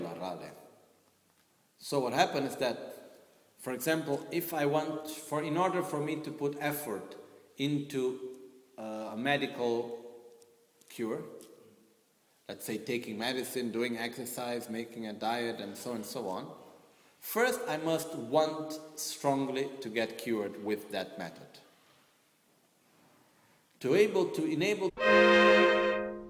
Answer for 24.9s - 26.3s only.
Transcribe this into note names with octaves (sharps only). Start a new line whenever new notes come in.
G#3 F4 A#4 C5 D#5